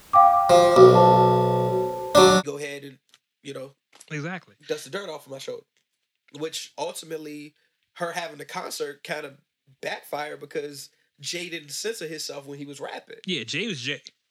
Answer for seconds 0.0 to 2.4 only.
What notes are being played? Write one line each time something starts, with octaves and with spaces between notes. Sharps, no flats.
F5 G5 D6
F3
B1
C5 A5
F#3 D4